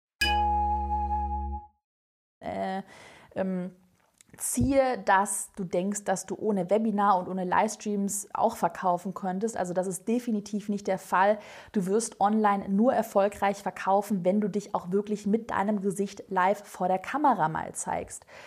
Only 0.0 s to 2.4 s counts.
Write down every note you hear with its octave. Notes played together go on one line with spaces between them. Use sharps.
C#2 G#5 G#6 D#7 F#7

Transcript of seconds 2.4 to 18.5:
äh, ähm, ziehe, dass du denkst, dass du ohne Webinar und ohne Livestreams auch verkaufen könntest. Also das ist definitiv nicht der Fall. Du wirst online nur erfolgreich verkaufen, wenn du dich auch wirklich mit deinem Gesicht live vor der Kamera mal zeigst.